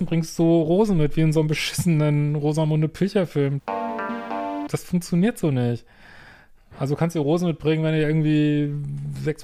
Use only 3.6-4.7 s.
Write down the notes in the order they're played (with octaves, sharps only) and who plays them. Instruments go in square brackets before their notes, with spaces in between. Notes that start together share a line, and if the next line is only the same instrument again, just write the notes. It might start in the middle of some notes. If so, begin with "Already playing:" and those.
[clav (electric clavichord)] G2 [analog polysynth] A#3
[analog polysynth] A3
[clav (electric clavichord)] G3
[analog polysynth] A#3
[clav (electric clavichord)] G2 [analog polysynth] D4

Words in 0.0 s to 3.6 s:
bringst du Rosen mit, wie in so einem beschissenen Rosamunde Pilcher-Film.